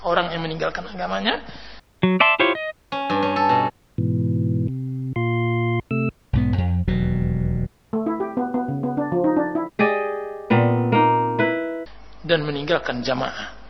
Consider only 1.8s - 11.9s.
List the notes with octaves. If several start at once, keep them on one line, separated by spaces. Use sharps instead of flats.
F#3
D5 E5 A5 C6
E4 F4 G4 C5 C#5
D#5
C#4
G2
C#4
A4
B2
G#2 B2 E3
C3
A#2 F4 C6
C3 A3 E6
B1 G#2 B3
F2
E1 D#2 B2 F#3
A3
E4
G4
B3
B3
C#3
B3
D4
F3
D#4
D4
E4
G4 G#4 D5 D#5
A#2 B3 C4
A#3 D#4
E4 B4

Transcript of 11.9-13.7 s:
dan meninggalkan jamaah.